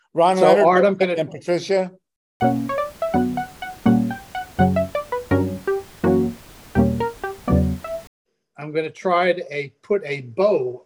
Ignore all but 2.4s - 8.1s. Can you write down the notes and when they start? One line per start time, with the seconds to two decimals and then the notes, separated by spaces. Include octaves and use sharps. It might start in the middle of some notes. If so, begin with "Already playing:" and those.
2.41 B2 A#3 C#4 F#5
2.69 C#5
2.78 D5
3.02 E5
3.14 F#2 D3 F#3 B3 F#5
3.37 F#5
3.62 F#5
3.86 A#2 G3 A#3 C#4 F#5
4.11 G5
4.35 F#5
4.58 F#2 C#3 F#3 C#4 F#5
4.76 E5
4.95 D5
5.12 B4
5.31 G2 D3 F#3 C#4 A#4
5.67 G4
6.03 F#2 E3 A#3 C#4 F#4
6.75 E2 B2 G3 A#3 C#4 G4
7.00 A#4
7.23 G4
7.48 E2 C#3 F#3 B3 D5
7.84 E5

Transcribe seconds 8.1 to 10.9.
I'm going to try to a, put a bow